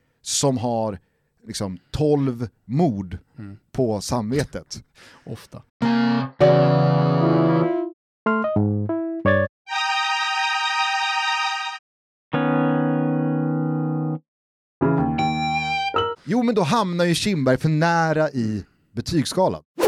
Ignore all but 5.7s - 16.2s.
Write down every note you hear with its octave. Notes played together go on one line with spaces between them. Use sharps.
C3 A#3 G#5
C#3 E3 B3 F#4 D5 F#5
E4 F4
A3 C6 F6
D#5
G#2
E4
G2 C#5 D5 G#6 A6
G5 A#5 D#6
D#3 B3 C#4
C#3 E3
D#2
D#2 G5
A#4 E6 F#7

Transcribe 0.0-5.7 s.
som har liksom 12 mord Mm. på samvetet. ofta.